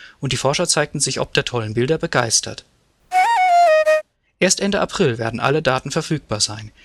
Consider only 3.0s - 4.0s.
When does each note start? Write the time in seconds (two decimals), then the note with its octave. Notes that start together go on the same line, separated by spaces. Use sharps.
3.13 F#5
3.25 A#5
3.37 F#5
3.49 F5
3.67 D#5
3.86 D#5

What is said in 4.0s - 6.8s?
Erst Ende April werden alle Daten verfügbar sein.